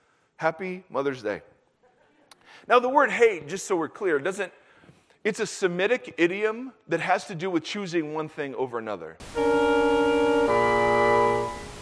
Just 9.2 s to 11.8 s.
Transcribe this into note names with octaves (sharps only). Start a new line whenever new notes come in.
C#4 D4 A#4
A#2 G#4 A#4 D5 B5